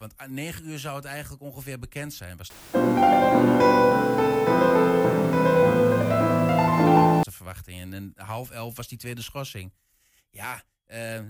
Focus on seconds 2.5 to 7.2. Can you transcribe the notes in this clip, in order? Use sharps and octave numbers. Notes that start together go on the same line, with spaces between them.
B2 G3 D4 F4 C5
G5
F5
D5
C5
B2 G3 B3 D4 F4
B4
D3 A3 C4
A4
C3 F3 C4 E4 B4
C5
A4
C3 E3 G3 D4
B4
C5
B4
A2 F3 B3 F4
C5
D5
E5
E3 B3 E4
F5
A5
C6
E3 A3 D4 F4 A5
G5
A5